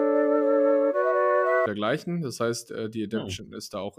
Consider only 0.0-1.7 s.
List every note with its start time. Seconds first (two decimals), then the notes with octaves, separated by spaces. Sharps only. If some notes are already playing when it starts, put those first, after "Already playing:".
Already playing: D4 A4 C#5
0.12 D5
0.38 C#5
0.91 F#4 B4 D5
1.02 E5
1.12 D5
1.43 E5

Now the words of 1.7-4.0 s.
dergleichen. Das heißt, äh, die Adaption oh. ist da auch